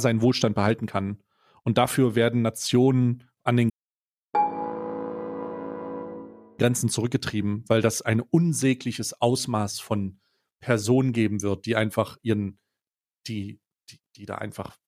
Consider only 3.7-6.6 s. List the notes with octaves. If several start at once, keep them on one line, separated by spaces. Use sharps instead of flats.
A1 F#2 B4 G#5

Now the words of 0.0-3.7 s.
seinen Wohlstand behalten kann. Und dafür werden Nationen an den